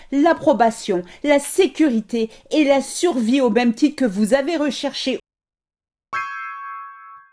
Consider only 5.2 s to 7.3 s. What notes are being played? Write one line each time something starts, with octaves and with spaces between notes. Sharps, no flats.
C#6 E6 G6 G#6 C7 D#7